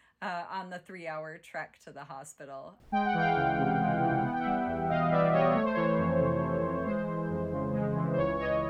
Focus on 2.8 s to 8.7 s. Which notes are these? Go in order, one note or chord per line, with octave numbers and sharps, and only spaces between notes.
G#3 G5
F#5
E3
F5 G5
C#2
C3
G#3
E3
B3 F#5
G5
E5 F#5
G3
E2
B2 D#5 F5
B3 D5 E5
G3 C#5 D#5
A3 C#5
C5
E3 C#5
F2
C3
A3
E3
G#3 C5
E3
F2
C#3
G#3
E3
C5
C#2 C#5
E3 C#5 D#5